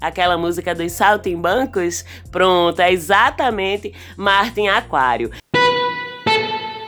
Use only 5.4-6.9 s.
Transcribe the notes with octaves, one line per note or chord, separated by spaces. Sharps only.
B4
A4